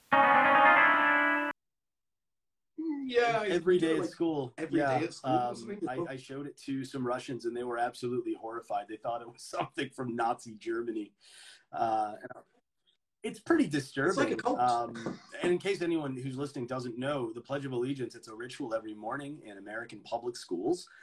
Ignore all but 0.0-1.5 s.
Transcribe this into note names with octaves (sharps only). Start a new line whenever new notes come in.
C#4 D#4
B3 C#4
C4 D4
C#4 D#4
C#4 D#4
D#4 F4
D4 E4